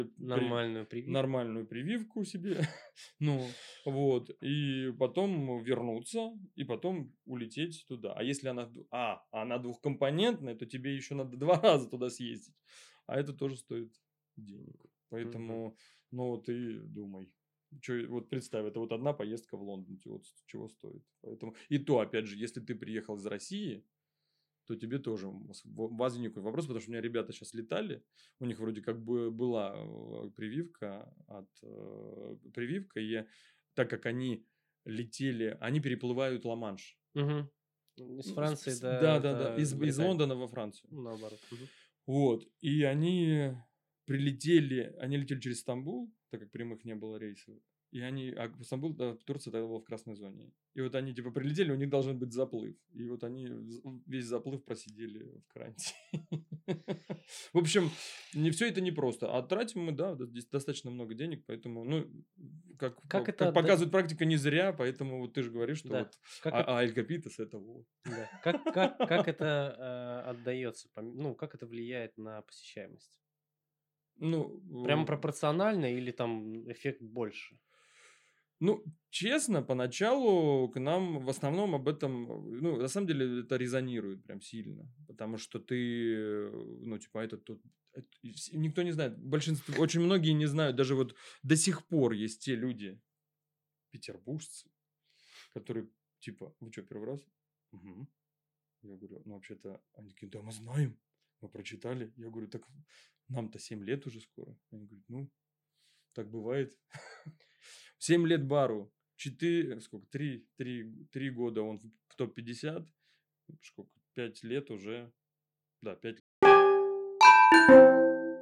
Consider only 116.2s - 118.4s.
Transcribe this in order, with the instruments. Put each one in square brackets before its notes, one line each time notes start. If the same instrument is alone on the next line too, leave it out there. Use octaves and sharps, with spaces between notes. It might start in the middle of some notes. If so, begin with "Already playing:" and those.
[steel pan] G4 G#5
[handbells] A5 B5 G6
E4 G6
[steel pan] C4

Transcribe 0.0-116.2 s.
себе нормальную прививку. нормальную прививку себе, ну, вот, и потом вернуться, и потом улететь туда. А если она, а, она двухкомпонентная, то тебе еще надо два раза туда съездить, а это тоже стоит денег. Поэтому, ну, вот и думай. Чё, вот представь, это вот одна поездка в Лондон, чего, чего стоит. Поэтому, и то, опять же, если ты приехал из России, то тебе тоже возник вопрос, потому что у меня ребята сейчас летали, у них вроде как бы была э, прививка от э, прививка, и так как они летели, они переплывают Ла-Манш. Мгм. Из Франции с- до... Да, да, да, из, из. Лондона во Францию. Ну, Наоборот. Мгм. Вот, и они прилетели, они летели через Стамбул, так как прямых не было рейсов, и они, а Стамбул, да, Турция тогда была в красной зоне. И вот они типа прилетели, у них должен быть заплыв. И вот они весь заплыв просидели в карантине. В общем, не все это непросто. А тратим мы, да, да, здесь достаточно много денег, поэтому, ну, как, Как это отда- показывает практика, не зря, поэтому вот ты же говоришь, что Да. вот Как а, это- а Эль Капитас это вот. да. Как, как, как это э, отдается? пом- Ну, как это влияет на посещаемость? Ну, Прямо э, пропорционально или там эффект больше? Ну, честно, поначалу к нам в основном об этом, ну, на самом деле это резонирует прям сильно, потому что ты, ну, типа, это тут, это- никто не знает, большинство, очень многие не знают, даже вот до сих пор есть те люди, петербуржцы, которые, типа, вы что, первый раз? «Мгм». Я говорю, ну, вообще-то, они такие, да, мы знаем, мы прочитали. Я говорю, так нам-то 7 лет уже скоро. Они говорят, ну, так бывает. 7 лет бару. 4, сколько, 3, 3, 3 года он в топ-50. Сколько, 5 лет уже, да, 5